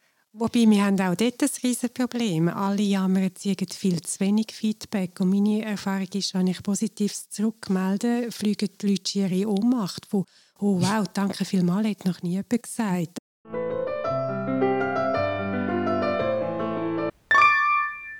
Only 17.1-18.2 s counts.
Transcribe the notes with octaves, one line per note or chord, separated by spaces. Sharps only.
C#6 D6 A6 D7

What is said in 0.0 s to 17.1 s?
Wobei, wir haben auch dort ein riesiges Problem. Alle jammern, sie haben viel zu wenig Feedback. Und meine Erfahrung ist, wenn ich Positives zurückmelde, fliegen die Leute ihre Ohnmacht. Wo, oh wow, danke vielmals, hat noch nie jemand gesagt.